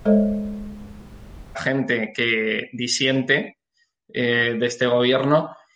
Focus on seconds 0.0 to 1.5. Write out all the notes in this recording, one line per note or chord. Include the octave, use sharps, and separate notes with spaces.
G#3 A4 C5 C#5 D#5